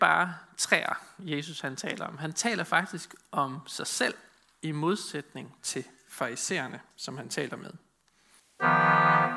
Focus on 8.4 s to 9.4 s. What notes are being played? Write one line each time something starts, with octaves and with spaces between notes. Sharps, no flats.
D#3 F3 B3 G4